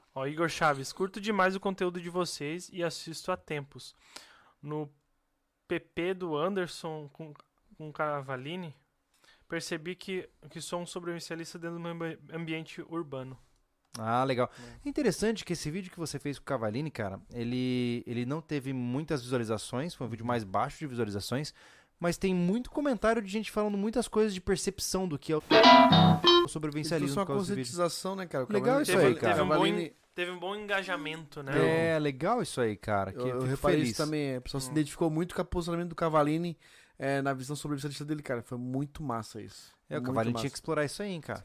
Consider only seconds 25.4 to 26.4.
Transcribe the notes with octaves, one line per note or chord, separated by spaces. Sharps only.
D#4 F#4 A4 A#4 D#5 E5
B3 C4 E5 F5 G5 B5
G2 E3 F#5
F4 C6